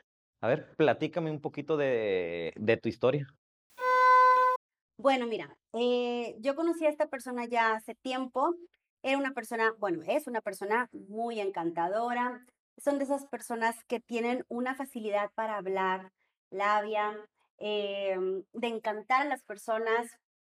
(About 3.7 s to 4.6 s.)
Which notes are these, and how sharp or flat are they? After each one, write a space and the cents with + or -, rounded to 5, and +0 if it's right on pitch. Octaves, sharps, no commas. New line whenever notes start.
B4 +45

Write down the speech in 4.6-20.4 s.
Bueno, mira, eh, yo conocí a esta persona ya hace tiempo. Era una persona, bueno, es una persona muy encantadora. Son de esas personas que tienen una facilidad para hablar, labia, em, de encantar a las personas.